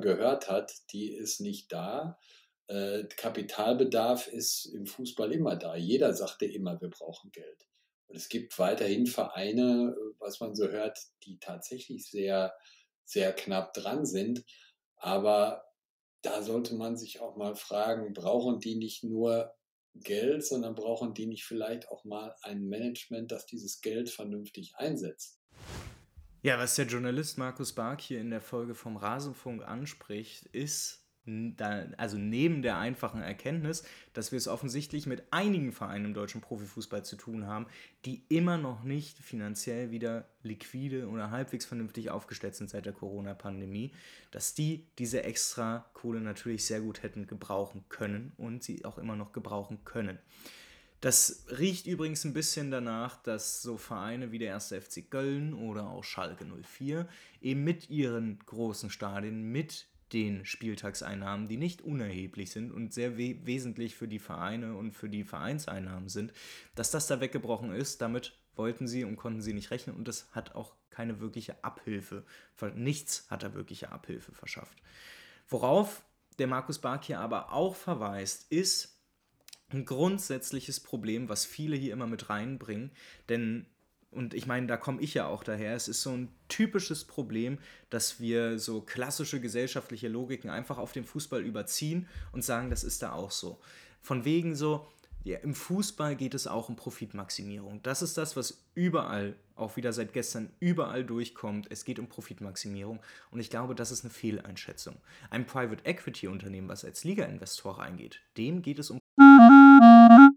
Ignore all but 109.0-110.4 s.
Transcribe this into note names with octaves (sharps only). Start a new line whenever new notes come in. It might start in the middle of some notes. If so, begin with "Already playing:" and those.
C#4
A#3
C#4
A#3
A#3
C#4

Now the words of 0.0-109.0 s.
gehört hat, die ist nicht da. Äh, Kapitalbedarf ist im Fußball immer da. Jeder sagte immer, wir brauchen Geld. Und es gibt weiterhin Vereine, was man so hört, die tatsächlich sehr, sehr knapp dran sind. Aber da sollte man sich auch mal fragen, brauchen die nicht nur Geld, sondern brauchen die nicht vielleicht auch mal ein Management, das dieses Geld vernünftig einsetzt? Ja, was der Journalist Markus Bark hier in der Folge vom Rasenfunk anspricht, ist, da, also neben der einfachen Erkenntnis, dass wir es offensichtlich mit einigen Vereinen im deutschen Profifußball zu tun haben, die immer noch nicht finanziell wieder liquide oder halbwegs vernünftig aufgestellt sind seit der Corona-Pandemie, dass die diese extra Kohle natürlich sehr gut hätten gebrauchen können und sie auch immer noch gebrauchen können. Das riecht übrigens ein bisschen danach, dass so Vereine wie der 1. FC Köln oder auch Schalke 04 eben mit ihren großen Stadien, mit den Spieltagseinnahmen, die nicht unerheblich sind und sehr we wesentlich für die Vereine und für die Vereinseinnahmen sind, dass das da weggebrochen ist, damit wollten sie und konnten sie nicht rechnen und das hat auch keine wirkliche Abhilfe, nichts hat da wirkliche Abhilfe verschafft. Worauf der Markus Bark hier aber auch verweist, ist ein grundsätzliches Problem, was viele hier immer mit reinbringen, denn und ich meine, da komme ich ja auch daher, es ist so ein typisches Problem, dass wir so klassische gesellschaftliche Logiken einfach auf den Fußball überziehen und sagen, das ist da auch so. Von wegen so, ja, im Fußball geht es auch um Profitmaximierung. Das ist das, was überall, auch wieder seit gestern, überall durchkommt. Es geht um Profitmaximierung und ich glaube, das ist eine Fehleinschätzung. Ein Private Equity Unternehmen, was als Liga-Investor reingeht, dem geht es um